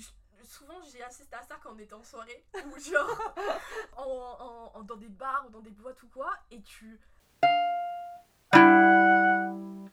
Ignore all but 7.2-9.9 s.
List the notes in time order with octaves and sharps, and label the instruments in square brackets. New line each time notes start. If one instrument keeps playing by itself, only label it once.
[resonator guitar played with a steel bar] F5
[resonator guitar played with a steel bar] G3 E4 [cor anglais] F#5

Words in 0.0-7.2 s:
Souvent, j'ai assisté à ça quand on était en soirée. Ou genre. en, en- en- dans des bars ou dans des boîtes ou quoi. Et tu